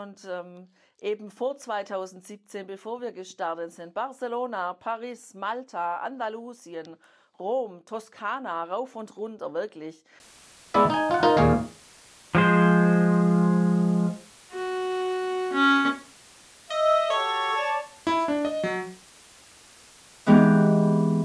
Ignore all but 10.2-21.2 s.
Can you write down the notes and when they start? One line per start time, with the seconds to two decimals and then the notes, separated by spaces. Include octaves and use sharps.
10.74 G#3 B3 E4 D5 E5
10.90 D#4 G#5
11.11 F4 F#5
11.23 D#4 F4 A#4 D#5
11.37 D#2 A#2 G#4 C#5 F5
12.35 F3 G#3 C5
14.52 F#4
15.53 C#4
16.70 D#5 E5
17.10 F#4 G4 A4 C#5
17.54 D5 A5
18.07 E4
18.28 D4
18.45 D#5
18.63 F#3
20.26 E3 G#3 B3 C4 D#4 G4